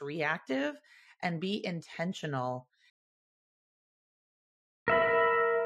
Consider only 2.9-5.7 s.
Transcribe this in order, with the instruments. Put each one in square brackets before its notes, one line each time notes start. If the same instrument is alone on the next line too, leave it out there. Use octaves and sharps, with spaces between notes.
[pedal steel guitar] A#4 E5 B5